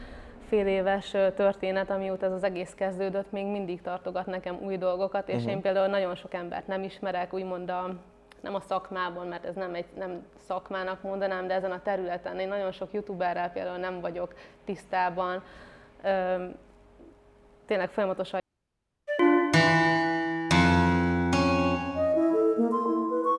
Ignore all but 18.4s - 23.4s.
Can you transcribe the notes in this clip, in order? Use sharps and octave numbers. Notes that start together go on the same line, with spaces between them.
D5
D4 F4
E3
F2
C#4
D#5
E4
A4
A#3
C6
E4
B4
C#6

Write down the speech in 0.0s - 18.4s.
fél éves történet, amióta ez az egész kezdődött, még mindig tartogat nekem új dolgokat, és uh-huh. én például nagyon sok embert nem ismerek, úgymond a, nem a szakmában, mert ez nem egy nem szakmának mondanám, de ezen a területen én nagyon sok youtuberrel például nem vagyok tisztában. Tényleg folyamatosan